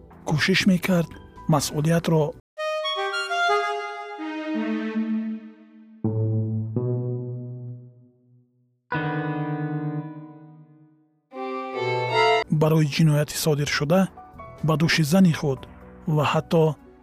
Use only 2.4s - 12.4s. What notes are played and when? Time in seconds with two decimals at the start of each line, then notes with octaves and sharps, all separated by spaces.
2.58 D#5
2.84 C#6
2.97 G4
3.13 F6
3.30 F5
3.49 G#4
3.61 G#4
4.17 D#4
4.53 A3
6.04 A2
6.76 B2
8.92 D3 D#3 B3 B4
11.33 C4 G4
11.75 B2 A4
12.10 E4 A4 F5 A#5 B5